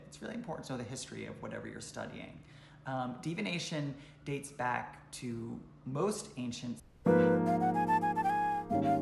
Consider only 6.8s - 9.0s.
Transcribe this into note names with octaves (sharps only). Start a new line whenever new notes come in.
G#2 F3 A#3 B4
F5
F#5
G#5
A5
G#5
A5
G5
G#5
G#2 D#3 G3 A#3 C#4 F5
F5